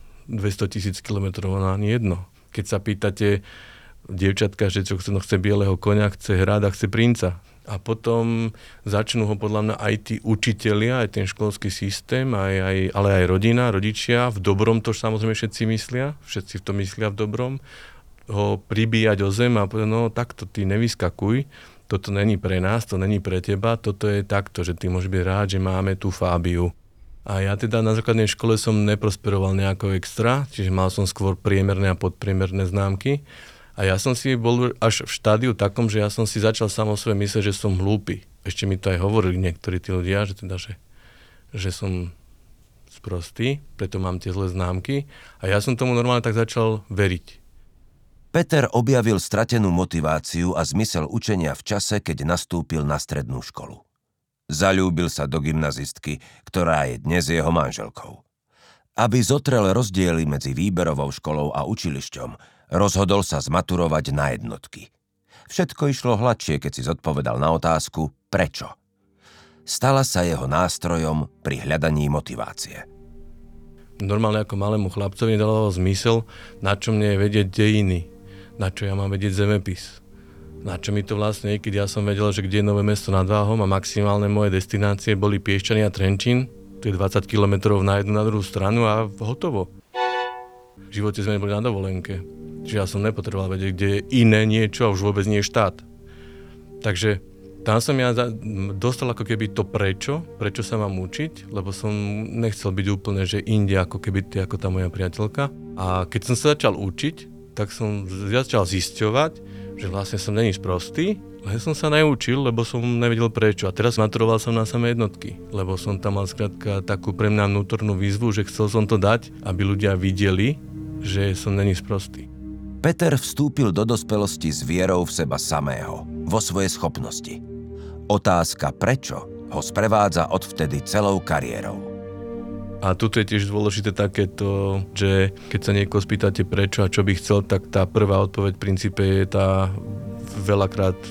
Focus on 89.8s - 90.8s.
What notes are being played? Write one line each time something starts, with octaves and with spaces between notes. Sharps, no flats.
F#4 B4 F#5 A5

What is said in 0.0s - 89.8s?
200 tisíc kilometrov, ona ani jedno. Keď sa pýtate dievčatka, že čo chce, no chce bieleho konia, chce hrať a chce princa a potom začnú ho podľa mňa aj tí učitelia, aj ten školský systém, aj, aj, ale aj rodina, rodičia, v dobrom to samozrejme všetci myslia, všetci v to myslia v dobrom, ho pribíjať o zem a povedať, no takto ty nevyskakuj, toto není pre nás, to není pre teba, toto je takto, že ty môžeš byť rád, že máme tú Fábiu. A ja teda na základnej škole som neprosperoval nejako extra, čiže mal som skôr priemerné a podpriemerné známky. A ja som si bol až v štádiu takom, že ja som si začal sám o sebe že som hlúpy. Ešte mi to aj hovorili niektorí tí ľudia, že teda, že, že som sprostý, preto mám tie zlé známky. A ja som tomu normálne tak začal veriť. Peter objavil stratenú motiváciu a zmysel učenia v čase, keď nastúpil na strednú školu. Zalúbil sa do gymnazistky, ktorá je dnes jeho manželkou. Aby zotrel rozdiely medzi výberovou školou a učilišťom, Rozhodol sa zmaturovať na jednotky. Všetko išlo hladšie, keď si zodpovedal na otázku prečo. Stala sa jeho nástrojom pri hľadaní motivácie. Normálne ako malému chlapcovi nedalo zmysel, na čo mne je vedieť dejiny, na čo ja mám vedieť zemepis. Na čo mi to vlastne keď ja som vedel, že kde je nové mesto nad Váhom a maximálne moje destinácie boli Piešťany a Trenčín, to je 20 km na jednu na druhú stranu a hotovo.